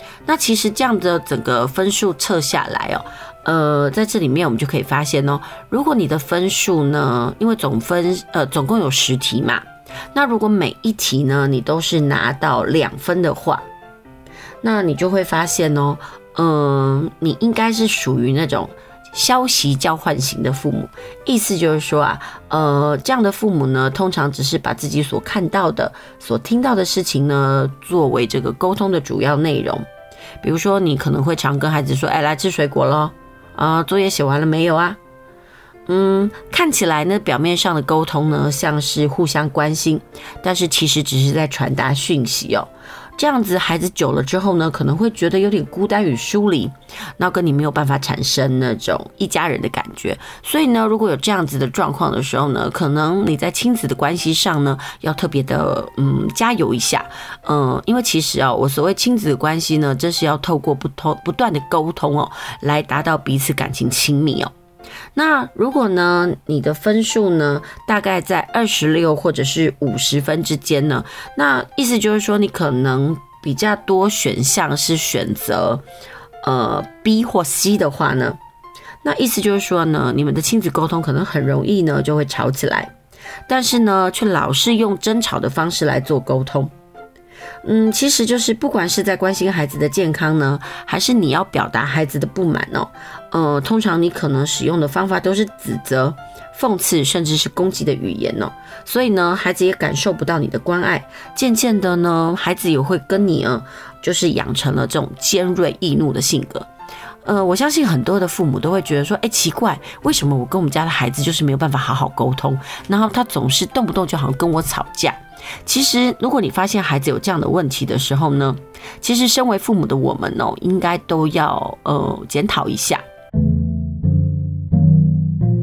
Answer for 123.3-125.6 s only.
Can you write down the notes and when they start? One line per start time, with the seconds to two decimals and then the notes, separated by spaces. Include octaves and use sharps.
123.34 E2 C#3 E3 A3
124.03 F#2 D3 F3
124.72 F#2 D#3 F#3 A#3
125.41 A#2 F3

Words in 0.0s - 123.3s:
那其实这样的整个分数测下来哦，呃，在这里面我们就可以发现哦，如果你的分数呢，因为总分呃总共有十题嘛。那如果每一题呢，你都是拿到两分的话，那你就会发现哦，嗯，你应该是属于那种消息交换型的父母。意思就是说啊，呃，这样的父母呢，通常只是把自己所看到的、所听到的事情呢，作为这个沟通的主要内容。比如说，你可能会常跟孩子说：“哎，来吃水果咯。啊，作业写完了没有啊？”嗯，看起来呢，表面上的沟通呢，像是互相关心，但是其实只是在传达讯息哦。这样子，孩子久了之后呢，可能会觉得有点孤单与疏离，那跟你没有办法产生那种一家人的感觉。所以呢，如果有这样子的状况的时候呢，可能你在亲子的关系上呢，要特别的嗯加油一下。嗯，因为其实啊，我所谓亲子的关系呢，这是要透过不同不断的沟通哦，来达到彼此感情亲密哦。那如果呢，你的分数呢，大概在二十六或者是五十分之间呢，那意思就是说，你可能比较多选项是选择 呃 B 或 C 的话呢，那意思就是说呢，你们的亲子沟通可能很容易呢就会吵起来，但是呢，却老是用争吵的方式来做沟通。嗯，其实就是不管是在关心孩子的健康呢，还是你要表达孩子的不满哦，呃，通常你可能使用的方法都是指责、讽刺，甚至是攻击的语言哦。所以呢，孩子也感受不到你的关爱，渐渐的呢，孩子也会跟你啊，就是养成了这种尖锐易怒的性格。呃，我相信很多的父母都会觉得说，哎，奇怪，为什么我跟我们家的孩子就是没有办法好好沟通，然后他总是动不动就好像跟我吵架。其实，如果你发现孩子有这样的问题的时候呢，其实身为父母的我们哦，应该都要呃检讨一下。